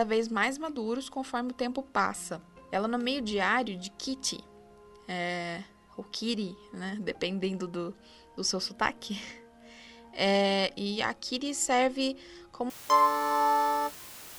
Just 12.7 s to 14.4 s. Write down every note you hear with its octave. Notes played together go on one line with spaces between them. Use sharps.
D4 A4 D5 C6